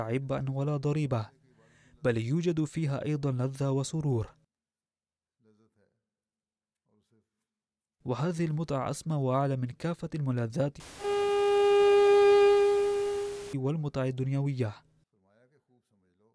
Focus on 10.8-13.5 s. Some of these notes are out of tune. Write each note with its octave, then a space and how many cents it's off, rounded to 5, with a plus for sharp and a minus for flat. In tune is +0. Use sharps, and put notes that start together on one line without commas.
G#4 -40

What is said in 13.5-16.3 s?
والمتع الدنيوية